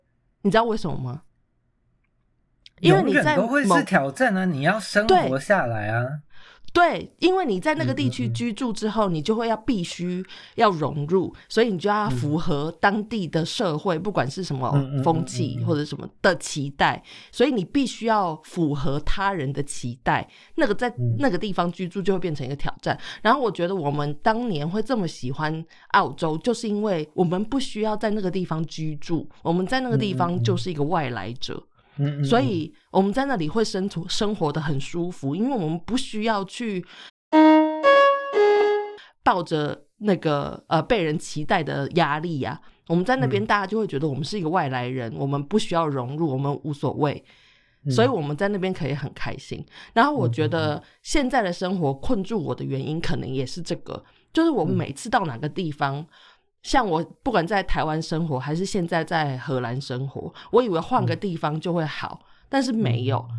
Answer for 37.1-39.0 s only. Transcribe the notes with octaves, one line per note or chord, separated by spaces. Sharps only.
D#4
C#5
G#4